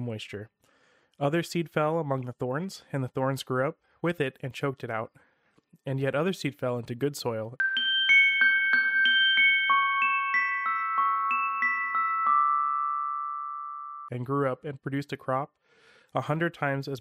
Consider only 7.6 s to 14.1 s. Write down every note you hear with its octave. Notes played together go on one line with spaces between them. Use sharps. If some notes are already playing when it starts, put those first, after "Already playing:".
Already playing: G6
G7
C#7
G6
G6
G7
C#7
C#6
E7
B6
E6
C#6
E7
B6
E6
D6